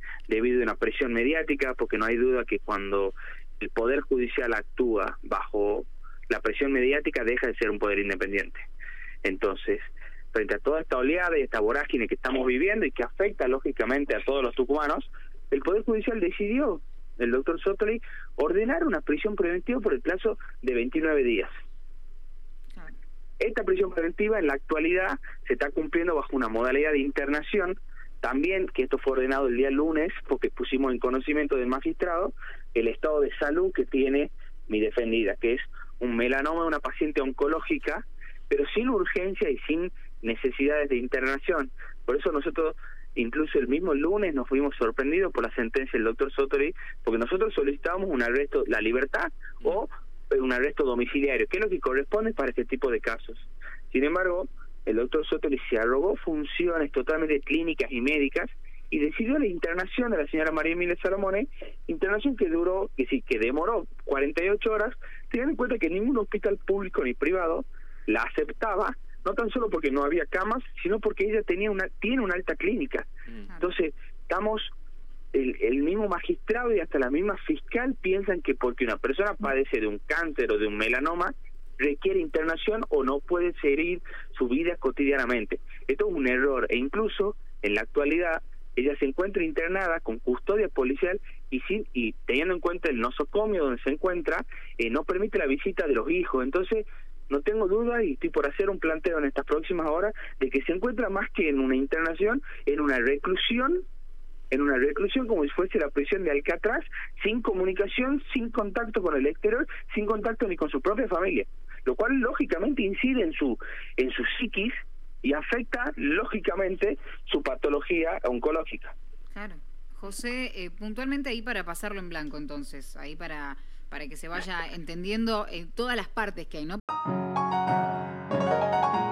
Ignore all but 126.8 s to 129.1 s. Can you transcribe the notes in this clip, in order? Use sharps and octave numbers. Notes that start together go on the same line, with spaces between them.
A#5 D#6
F#2 C#3 F#3
G#5 C#6
F#5 A#5
G#1 F#2 C#3 F#5 A#5
F#2 C#3 G#3 C#5
C#5
F#5
A#4 D#5
D#5 G#5
F#5 A#5
G#5 C#6
A#2 G#3 F#5 A#5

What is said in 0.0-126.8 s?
debido a una presión mediática, porque no hay duda que cuando el Poder Judicial actúa bajo la presión mediática deja de ser un poder independiente. Entonces, frente a toda esta oleada y esta vorágine que estamos viviendo y que afecta lógicamente a todos los tucumanos, el Poder Judicial decidió, el doctor Sotoli, ordenar una prisión preventiva por el plazo de 29 días. Esta prisión preventiva en la actualidad se está cumpliendo bajo una modalidad de internación también que esto fue ordenado el día lunes porque pusimos en conocimiento del magistrado el estado de salud que tiene mi defendida, que es un melanoma, una paciente oncológica, pero sin urgencia y sin necesidades de internación. Por eso nosotros, incluso el mismo lunes, nos fuimos sorprendidos por la sentencia del doctor Sotori, porque nosotros solicitábamos un arresto, la libertad o un arresto domiciliario, que es lo que corresponde para este tipo de casos. Sin embargo, el doctor Soto se arrogó funciones totalmente clínicas y médicas y decidió la internación de la señora María Emilia Salomone, internación que duró, que sí, que demoró 48 horas, teniendo en cuenta que ningún hospital público ni privado la aceptaba, no tan solo porque no había camas, sino porque ella tenía una, tiene una alta clínica. Mm. Entonces, estamos, el, el mismo magistrado y hasta la misma fiscal piensan que porque una persona padece de un cáncer o de un melanoma, requiere internación o no puede seguir su vida cotidianamente. Esto es un error e incluso en la actualidad ella se encuentra internada con custodia policial y sin y teniendo en cuenta el nosocomio donde se encuentra eh, no permite la visita de los hijos entonces no tengo duda y estoy por hacer un planteo en estas próximas horas de que se encuentra más que en una internación en una reclusión en una reclusión como si fuese la prisión de Alcatraz, sin comunicación, sin contacto con el exterior, sin contacto ni con su propia familia lo cual lógicamente incide en su en su psiquis y afecta lógicamente su patología oncológica. Claro. José, eh, puntualmente ahí para pasarlo en blanco entonces, ahí para para que se vaya entendiendo en todas las partes que hay, ¿no?